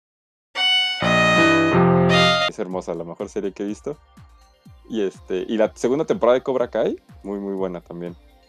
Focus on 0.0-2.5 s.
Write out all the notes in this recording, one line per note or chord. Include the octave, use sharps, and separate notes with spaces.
F#5
A#1 D#5
G2 E3
F2 C3 F3
D#5 F5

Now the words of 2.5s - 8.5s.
Es hermosa, la mejor serie que he visto. Y este. Y la segunda temporada de Cobra Kai, muy muy buena también.